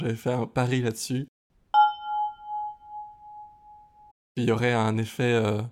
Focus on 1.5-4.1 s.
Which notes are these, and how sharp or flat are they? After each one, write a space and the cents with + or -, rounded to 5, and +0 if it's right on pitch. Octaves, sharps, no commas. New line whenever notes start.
G#5 +20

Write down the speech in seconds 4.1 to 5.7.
Il y aurait un effet